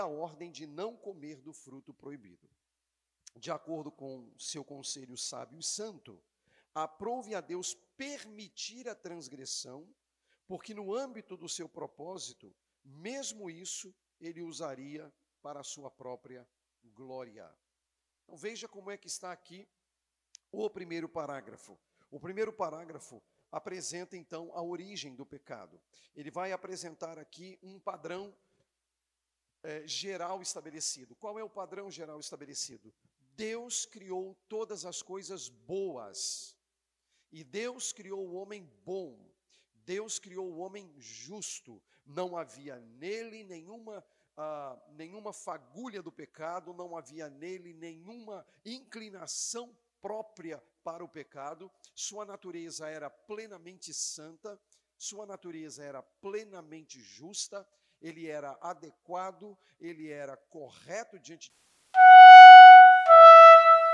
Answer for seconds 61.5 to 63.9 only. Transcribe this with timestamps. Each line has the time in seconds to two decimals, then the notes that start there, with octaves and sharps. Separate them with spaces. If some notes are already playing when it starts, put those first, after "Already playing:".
61.97 F#5
63.09 E5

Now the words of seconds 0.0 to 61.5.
a ordem de não comer do fruto proibido. De acordo com seu conselho sábio e santo, aprove a Deus permitir a transgressão, porque no âmbito do seu propósito, mesmo isso ele usaria para a sua própria glória. Então veja como é que está aqui o primeiro parágrafo. O primeiro parágrafo apresenta então a origem do pecado. Ele vai apresentar aqui um padrão é, geral estabelecido. Qual é o padrão geral estabelecido? Deus criou todas as coisas boas e Deus criou o homem bom, Deus criou o homem justo, não havia nele nenhuma, ah, nenhuma fagulha do pecado, não havia nele nenhuma inclinação própria para o pecado, sua natureza era plenamente santa, sua natureza era plenamente justa, ele era adequado, ele era correto diante